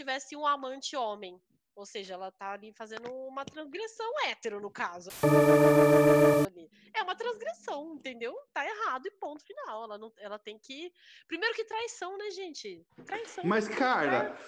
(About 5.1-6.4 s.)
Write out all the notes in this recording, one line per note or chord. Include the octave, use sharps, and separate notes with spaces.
D3 D#4 A4 D5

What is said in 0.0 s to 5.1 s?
tivesse um amante homem. Ou seja, ela tá ali fazendo uma transgressão hétero, no caso